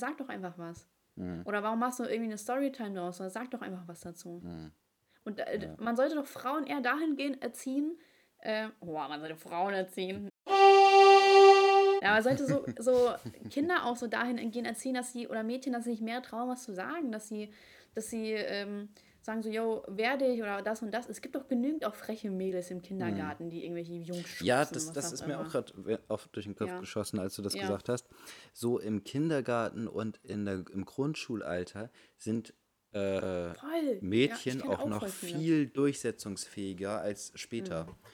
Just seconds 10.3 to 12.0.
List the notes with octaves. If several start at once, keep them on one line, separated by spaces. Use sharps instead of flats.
G4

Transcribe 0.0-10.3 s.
Sag doch einfach was. Oder warum machst du irgendwie eine Storytime draus? Oder sag doch einfach was dazu. Und äh, man sollte doch Frauen eher dahingehend erziehen, äh, oh, man sollte Frauen erziehen.